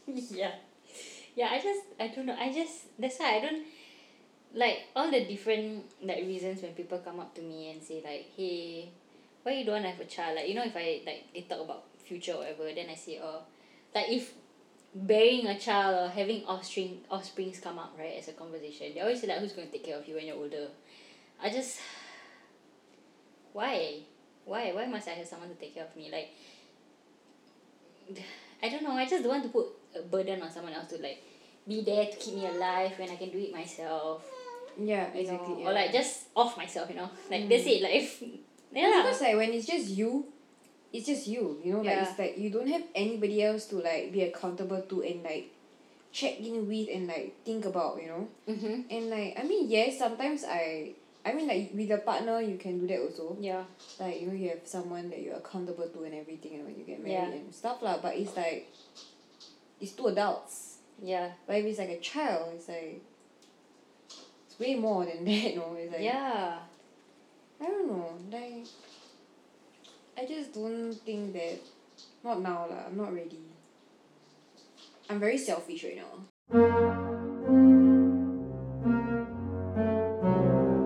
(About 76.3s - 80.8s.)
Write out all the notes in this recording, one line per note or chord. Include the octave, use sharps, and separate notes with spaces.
F#2 A#3
F#2 C4
C2 C3
A#3
F#2
A3
C2 C3 F#3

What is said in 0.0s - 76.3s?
yeah yeah I just I don't know I just that's why I don't like all the different like reasons when people come up to me and say like hey why you don't want to have a child? Like you know if I like they talk about future or whatever then I say oh like if bearing a child or having offspring offsprings come up right as a conversation they always say like who's going to take care of you when you're older? I just why? Why? Why must I have someone to take care of me? Like I don't know I just don't want to put a burden on someone else to like be there to keep me alive when I can do it myself. Yeah, you exactly. know? yeah. or like just off myself you know? Like that's mm. it. Like if Yeah because like when it's just you, it's just you. You know, like it's like you don't have anybody else to like be accountable to and like check in with and like think about. You know, mm-hmm. and like I mean yes, sometimes I. I mean like with a partner you can do that also. yeah Like you know you have someone that you're accountable to and everything and when you get married Yeah. and stuff lah. But it's like it's two adults. yeah But if it's like a child, it's like it's way more than that, you know It's like yeah I don't know, like I just don't think that not now lah, I'm not ready. I'm very selfish right now.